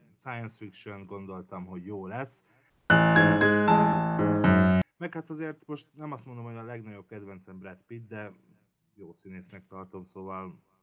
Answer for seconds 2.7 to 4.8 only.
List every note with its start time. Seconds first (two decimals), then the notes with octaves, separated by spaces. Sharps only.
2.90 A1 F#6
3.16 G#2 G#6
3.41 G#3 G#6
3.68 A1 A5
3.93 A1
4.19 G#2
4.44 F#2